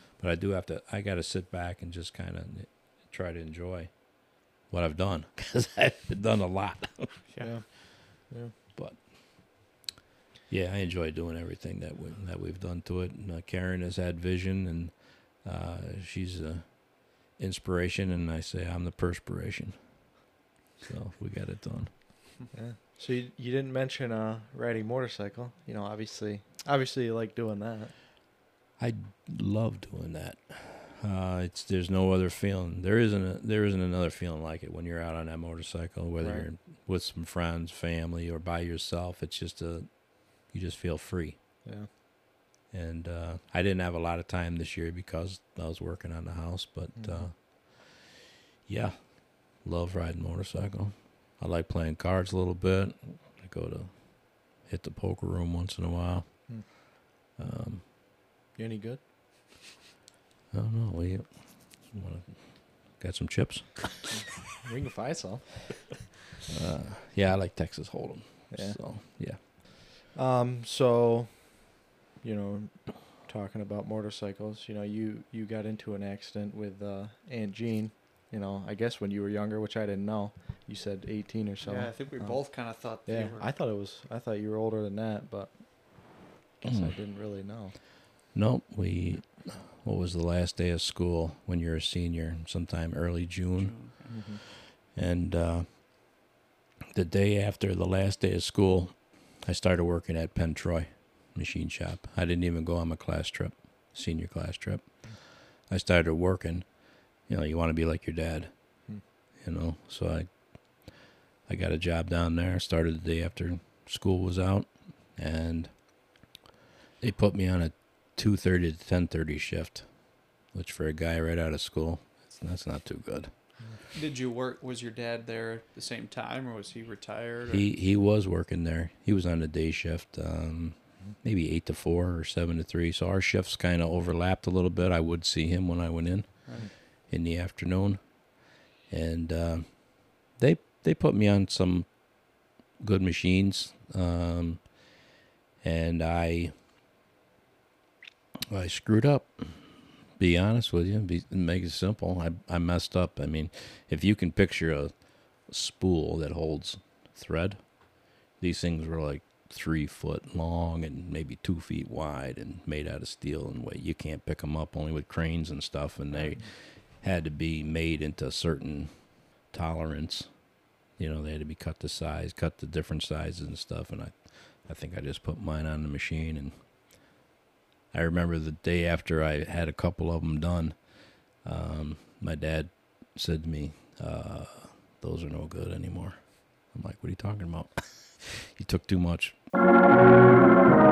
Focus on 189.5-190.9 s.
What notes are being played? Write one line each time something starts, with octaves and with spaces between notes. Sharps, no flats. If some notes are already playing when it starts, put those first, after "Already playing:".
F#3 A#3 C#4 F4
B2 F#3 A#3 C#4 F#4
F#3 A3 C4 F4
C3 D#3 G#3 B3 D#4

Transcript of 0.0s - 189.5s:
But I do have to, I got to sit back and just kind of try to enjoy what I've done because I've done a lot. Yeah. Yeah. but yeah, I enjoy doing everything that we that we've done to it. And, uh, Karen has had vision, and uh, she's a inspiration, and I say I'm the perspiration. So we got it done. Yeah. So you, you didn't mention uh riding motorcycle. You know, obviously, obviously you like doing that. I love doing that. Uh, it's there's no other feeling. There isn't a, there isn't another feeling like it when you're out on that motorcycle, whether Right. you're with some friends, family, or by yourself. It's just a you just feel free. Yeah. and uh, I didn't have a lot of time this year because I was working on the house. But uh, Mhm. yeah, love riding motorcycle. I like playing cards a little bit. I go to hit the poker room once in a while. Hmm. Um, You any good? I don't know. We want to got some chips. We can find some. Uh, yeah, I like Texas Hold'em. Yeah. So yeah. Um. So, you know, talking about motorcycles, you know, you you got into an accident with uh, Aunt Jean. You know, I guess when you were younger, which I didn't know. You said 18 or so. yeah, I think we uh, both kind of thought. Yeah, you were, I thought it was. I thought you were older than that, but guess I Mm. didn't really know. Nope. We. What was the last day of school when you're a senior? Sometime early June. Mm-hmm. And uh, the day after the last day of school, I started working at Penn Troy machine shop. I didn't even go on my class trip, senior class trip. I started working. You know, you want to be like your dad. Hmm. You know, so I I got a job down there. Started the day after school was out, and they put me on a two thirty to ten thirty shift. which for a guy right out of school, that's, that's not too good. Did you work? Was your dad there at the same time, or was he retired? Or? He he was working there. He was on the day shift, um, maybe eight to four or seven to three. So our shifts kind of overlapped a little bit. I would see him when I went in Right. In the afternoon, and uh, they they put me on some good machines, um, and I I screwed up. Be honest with you, be, make it simple. I I messed up. I mean, if you can picture a, spool that holds thread, these things were like three foot long and maybe two feet wide and made out of steel and weight. You can't pick them up only with cranes and stuff, and they had to be made into a certain tolerance. You know, they had to be cut to size, cut to different sizes and stuff. And I, I think I just put mine on the machine. And I remember the day after I had a couple of them done, um, my dad said to me, uh, "Those are no good anymore." I'm like, "What are you talking about?" he took too much